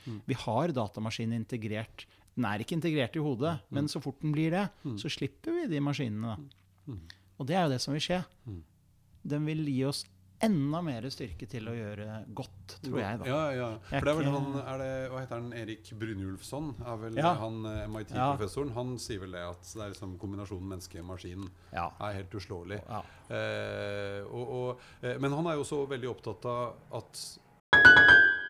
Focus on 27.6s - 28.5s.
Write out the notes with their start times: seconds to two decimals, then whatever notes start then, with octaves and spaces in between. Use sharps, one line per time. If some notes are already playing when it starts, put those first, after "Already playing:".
27.73 G#6
27.85 F#6
27.97 G#6
28.08 G6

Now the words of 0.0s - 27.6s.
Mm. Vi har datamaskinen integrert. Den er ikke integrert i hodet, Mm. men så fort den blir det, så slipper vi de maskinene. Og det er jo det som vil skje. Mm. Den vil gi oss enda mer styrke til å gjøre godt, tror jeg, da. Ja, ja. For det er vel han er det, Hva heter han? Erik Brynjulfsson? Er vel Ja. han eh, MIT-professoren? Han sier vel det at det er liksom kombinasjonen menneske-maskin Ja. er helt uslåelig. Ja. Eh, og, og, eh, men han er jo også veldig opptatt av at